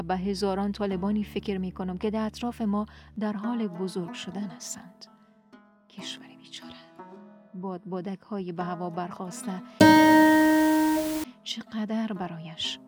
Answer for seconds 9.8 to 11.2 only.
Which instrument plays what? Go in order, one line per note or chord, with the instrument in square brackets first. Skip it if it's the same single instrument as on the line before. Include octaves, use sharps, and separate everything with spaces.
[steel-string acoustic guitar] D#4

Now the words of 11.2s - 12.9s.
چقدر برایش